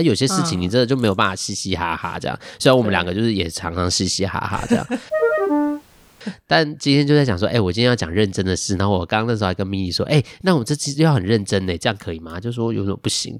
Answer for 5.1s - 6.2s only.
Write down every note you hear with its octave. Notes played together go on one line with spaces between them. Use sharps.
D#5
A#4
D#5
G4
D4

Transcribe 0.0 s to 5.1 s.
有些事情你真的就没有办法嘻嘻哈哈这样。虽然我们两个就是也常常嘻嘻哈哈这样，